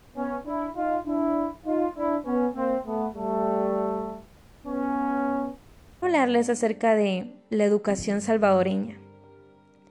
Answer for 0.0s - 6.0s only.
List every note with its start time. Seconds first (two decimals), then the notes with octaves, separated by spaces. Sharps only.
0.16 B3 C#4
0.45 D4 E4
0.76 D#4 F4
1.06 D4 E4
1.65 D#4 F4
1.95 D4 E4
2.25 B3 C#4
2.55 A#3 C4
2.86 A3 B3
3.16 G3 A3
4.65 B3 C#4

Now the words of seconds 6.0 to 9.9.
hablarles acerca de la educación salvadoreña